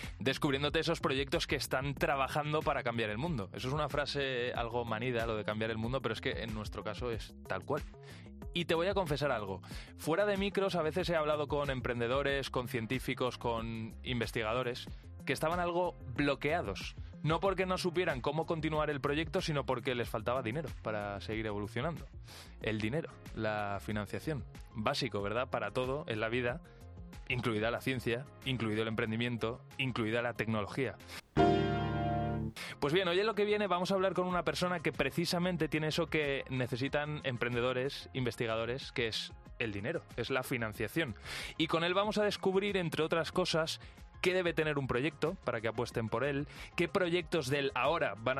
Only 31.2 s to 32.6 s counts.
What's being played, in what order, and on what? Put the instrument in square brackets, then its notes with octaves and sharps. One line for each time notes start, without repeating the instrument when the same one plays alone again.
[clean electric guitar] D2 A2 [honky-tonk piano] D#3 G3 F4